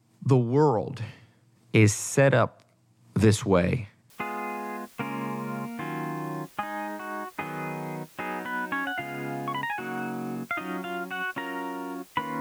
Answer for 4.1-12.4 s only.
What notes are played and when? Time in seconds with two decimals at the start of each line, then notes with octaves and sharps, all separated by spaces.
4.20 G#3 B3 F4 G#4
4.99 C#3 G#3 A#3 C#4 F4 A#4
5.79 D#3 F#3 C#4 F4
6.59 G#3 D#4 G#4
6.99 F#4
7.39 D#3 F#3 B3 D#4 G#4
8.19 F#3 B3 D#4 G#4
8.45 B3 B4
8.72 C#4 C#5
8.87 F#5
8.98 C#3 G#3 B3 F4 F5
9.48 C#6
9.55 B5
9.63 A#5
9.70 G#5
9.78 C#3 F#3 A#3 D#4 F#4 F#5
10.51 F5
10.57 F#3 C#4 D#4 F4 D#5
10.84 F4 F5
11.11 F#4 F#5
11.36 F#3 C#4 F4 A#4 A#5
12.17 D#3 A#3 C#4 F4 B4 B5